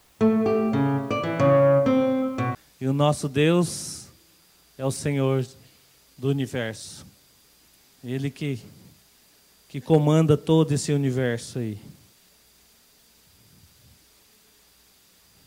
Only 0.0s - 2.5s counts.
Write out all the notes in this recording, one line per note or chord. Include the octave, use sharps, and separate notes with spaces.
A3
G4
C#3
D5
E3
C#3
C4
B2